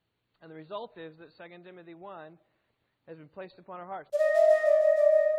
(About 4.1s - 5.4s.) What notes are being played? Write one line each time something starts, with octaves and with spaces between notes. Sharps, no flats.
D5
D#5
E5
D#5
D5
D#5
D5
D#5